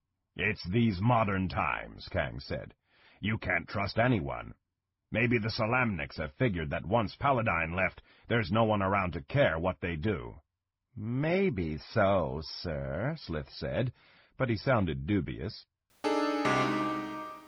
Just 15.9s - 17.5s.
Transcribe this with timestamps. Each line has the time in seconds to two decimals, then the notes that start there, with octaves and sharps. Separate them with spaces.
16.04 D4 D#4 G#4 A4
16.45 C2 C3 G#3 F#4 D6
16.63 D#4